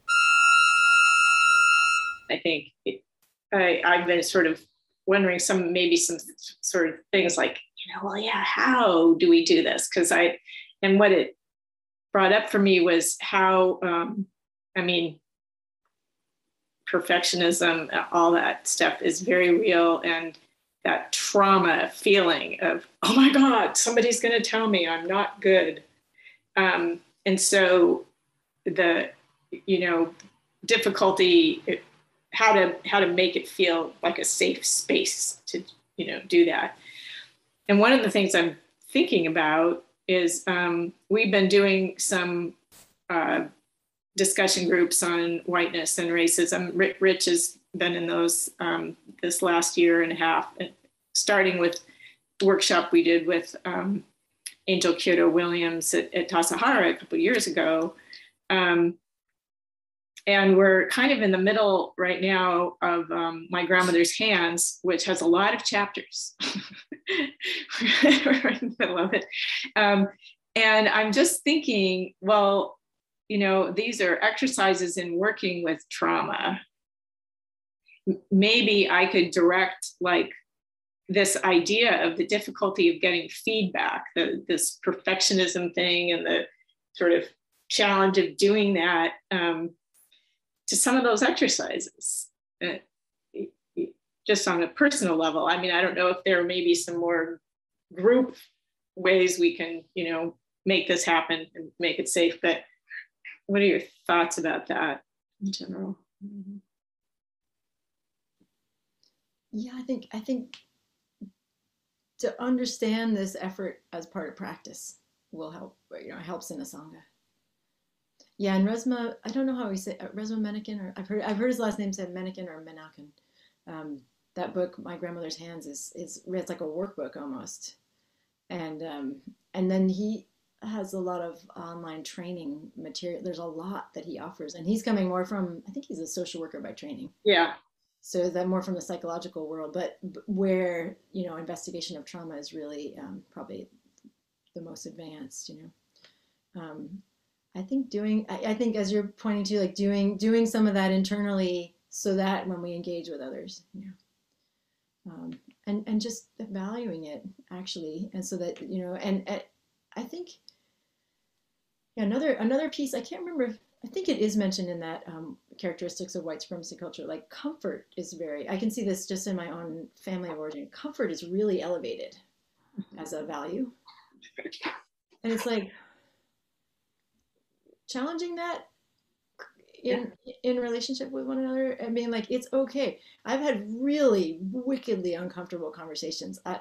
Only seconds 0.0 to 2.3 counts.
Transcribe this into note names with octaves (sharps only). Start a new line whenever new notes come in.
E6 F6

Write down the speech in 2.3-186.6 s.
I think I, I've been sort of wondering some maybe some sort of things like, you know, well, yeah, how do we do this? Because I, and what it brought up for me was how, um, I mean, perfectionism, all that stuff is very real. And that trauma feeling of, oh my God, somebody's going to tell me I'm not good. Um, and so the, you know, difficulty, how to, how to make it feel like a safe space to, you know, do that. And one of the things I'm thinking about is um, we've been doing some uh, discussion groups on whiteness and racism. Rich has been in those um, this last year and a half, starting with workshop we did with um, Angel Kyodo Williams at, at Tassajara a couple years ago. Um, and we're kind of in the middle right now of um, my grandmother's hands, which has a lot of chapters. we're in the middle of it. Um, and I'm just thinking, well, you know, these are exercises in working with trauma. Maybe I could direct like this idea of the difficulty of getting feedback, the, this perfectionism thing, and the sort of challenge of doing that um, to some of those exercises. Uh, just on a personal level. I mean, I don't know if there may be some more group ways we can, you know, make this happen and make it safe, but what are your thoughts about that in general? Yeah, I think I think to understand this effort as part of practice will help. You know, helps in a sangha. Yeah, and Resmaa, I don't know how we say uh, Resmaa Menakem, or I've heard I've heard his last name said Menakem or Menaken. Um, that book, My Grandmother's Hands, is is it's like a workbook almost, and um, and then he has a lot of online training material. There's a lot that he offers, and he's coming more from. I think he's a social worker by training. Yeah. So that more from the psychological world, but where you know investigation of trauma is really um, probably the most advanced. You know, um, I think doing. I, I think as you're pointing to, like doing doing some of that internally, so that when we engage with others, you know. Um, and and just valuing it actually, and so that you know, and, and I think yeah, another another piece I can't remember. If, I think it is mentioned in that um, characteristics of white supremacy culture. Like comfort is very. I can see this just in my own family of origin. Comfort is really elevated as a value, and it's like challenging that in yeah. in relationship with one another I mean, like it's okay. I've had really wickedly uncomfortable conversations. I,